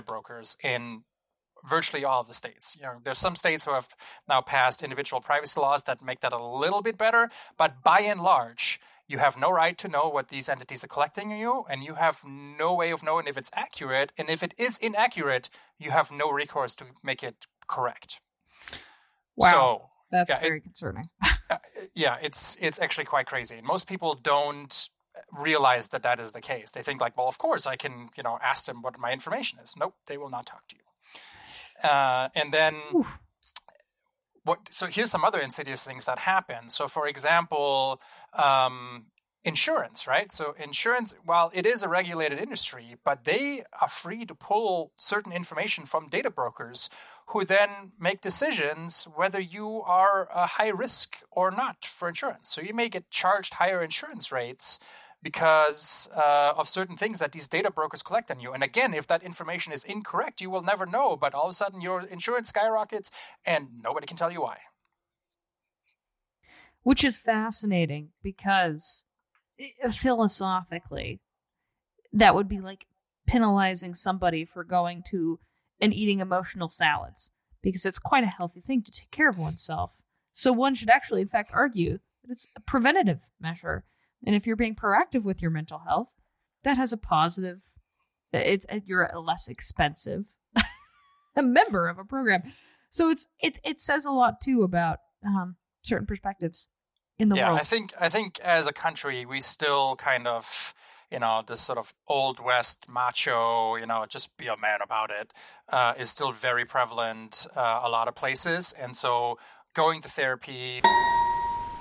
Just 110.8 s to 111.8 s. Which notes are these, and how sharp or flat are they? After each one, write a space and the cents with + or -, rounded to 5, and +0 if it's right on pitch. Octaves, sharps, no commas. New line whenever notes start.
A#5 +25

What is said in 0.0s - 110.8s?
brokers in virtually all of the states. You know, there's some states who have now passed individual privacy laws that make that a little bit better, but by and large, you have no right to know what these entities are collecting you, and you have no way of knowing if it's accurate. And if it is inaccurate, you have no recourse to make it correct. Wow, so, that's yeah, very it, concerning. uh, yeah, it's it's actually quite crazy. Most people don't realize that that is the case. They think like, well, of course I can, you know, ask them what my information is. Nope, they will not talk to you. Uh, and then. What, so here's some other insidious things that happen. So, for example, um, insurance, right? So insurance, while it is a regulated industry, but they are free to pull certain information from data brokers who then make decisions whether you are a high risk or not for insurance. So you may get charged higher insurance rates because uh, of certain things that these data brokers collect on you. And again, if that information is incorrect, you will never know. But all of a sudden, your insurance skyrockets, and nobody can tell you why. Which is fascinating because philosophically, that would be like penalizing somebody for going to and eating emotional salads because it's quite a healthy thing to take care of oneself. So one should actually, in fact, argue that it's a preventative measure. And if you're being proactive with your mental health, that has a positive. It's you're a less expensive a member of a program. So it's it it says a lot too about um, certain perspectives in the yeah, world. I think I think as a country we still kind of you know, this sort of old west macho, you know, just be a man about it, uh, is still very prevalent uh, a lot of places. And so going to therapy,